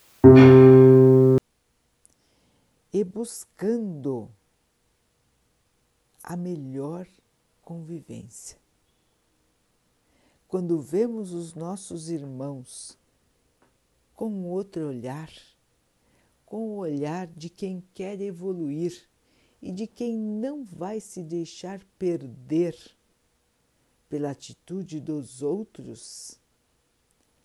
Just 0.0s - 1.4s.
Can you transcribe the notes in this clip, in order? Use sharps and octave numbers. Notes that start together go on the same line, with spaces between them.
C3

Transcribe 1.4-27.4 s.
e buscando a melhor convivência. Quando vemos os nossos irmãos com outro olhar, com o olhar de quem quer evoluir e de quem não vai se deixar perder pela atitude dos outros,